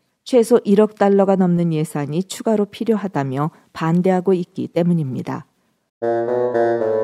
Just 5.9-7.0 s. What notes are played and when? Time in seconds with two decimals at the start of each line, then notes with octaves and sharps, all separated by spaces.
6.02 A#2
6.28 B2
6.54 A#2
6.80 A2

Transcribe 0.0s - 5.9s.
최소 1억 달러가 넘는 예산이 추가로 필요하다며 반대하고 있기 때문입니다.